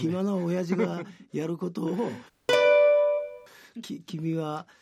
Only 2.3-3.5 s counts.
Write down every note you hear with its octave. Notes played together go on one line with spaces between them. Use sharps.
B4 D5